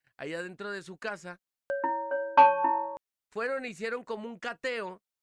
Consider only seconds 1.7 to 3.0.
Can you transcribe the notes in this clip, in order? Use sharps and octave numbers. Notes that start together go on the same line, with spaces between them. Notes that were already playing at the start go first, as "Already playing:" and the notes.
Already playing: C#5
E4
C#5
C#5 A5 C#6
E4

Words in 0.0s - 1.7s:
allá dentro de su casa.